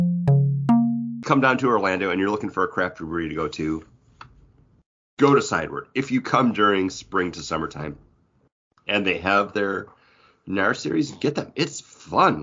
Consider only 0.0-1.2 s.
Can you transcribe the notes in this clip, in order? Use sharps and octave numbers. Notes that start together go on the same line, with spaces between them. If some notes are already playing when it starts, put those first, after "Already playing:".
Already playing: F3
C#3
A#3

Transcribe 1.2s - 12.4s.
come down to Orlando and you're looking for a craft brewery to go to, go to Sideward. If you come during spring to summertime and they have their NAR series, get them. It's fun.